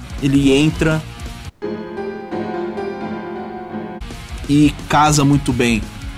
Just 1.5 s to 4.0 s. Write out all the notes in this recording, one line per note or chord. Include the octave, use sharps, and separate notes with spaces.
A2 F3 G#3 G#4
G4
A2 F3 G#3 F#4
F4
G4
A2 F3 G#3 F4
F#4
A2 F3 G#3 F#4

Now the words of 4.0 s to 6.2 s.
e casa muito bem.